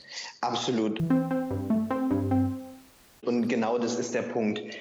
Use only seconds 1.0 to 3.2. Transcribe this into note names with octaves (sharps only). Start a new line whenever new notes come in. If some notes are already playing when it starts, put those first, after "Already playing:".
Already playing: E3
C4
C4
G2
A3
C4
G2
C4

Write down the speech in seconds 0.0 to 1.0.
Absolut.